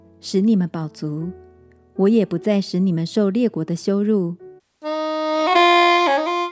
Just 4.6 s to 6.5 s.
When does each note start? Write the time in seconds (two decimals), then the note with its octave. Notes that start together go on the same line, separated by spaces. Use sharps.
4.84 D#4
5.47 F#4
5.55 F4
6.07 C#4
6.18 D#4
6.27 F4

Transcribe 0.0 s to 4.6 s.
使你们饱足。我也不再使你们受列国的羞辱，